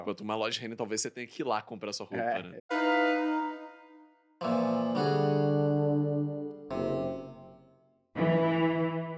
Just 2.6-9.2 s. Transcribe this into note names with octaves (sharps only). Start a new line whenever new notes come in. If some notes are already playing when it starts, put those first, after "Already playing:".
D#4 E4 B4 F5
A#2 E3 F3
D3 G3 F#4 G#4
F#1 C3
E3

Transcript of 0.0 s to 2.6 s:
Enquanto uma loja Renner, talvez você tenha que ir lá comprar sua roupa, É, né?